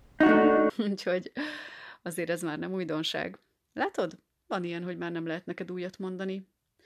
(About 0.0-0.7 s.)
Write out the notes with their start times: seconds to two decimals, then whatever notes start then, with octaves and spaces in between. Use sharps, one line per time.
0.20 D#4
0.23 F#4
0.26 D4
0.29 A3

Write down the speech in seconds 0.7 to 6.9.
úgyhogy azért ez már nem újdonság. Látod? Van ilyen, hogy már nem lehet neked újat mondani.